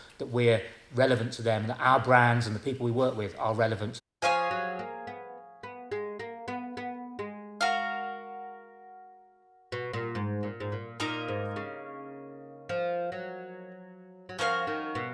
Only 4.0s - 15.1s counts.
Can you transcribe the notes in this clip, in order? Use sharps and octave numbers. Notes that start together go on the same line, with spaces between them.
F3 G#4 C#5 F5 G#5
F#3
A#3
B3
B3
G#3
A#3
B3
B3
G#3
F#4 A#4 F5
B2
A#2
G#2
A#2
G#2
A#2
A#2 A#3 D#4 A#4
G#2
C#3
F3
F#3
F#3
F3 C#4 F#4 A#4 F5
D#3
B2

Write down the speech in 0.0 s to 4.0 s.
that we're relevant to them, that our brands and the people we work with are relevant to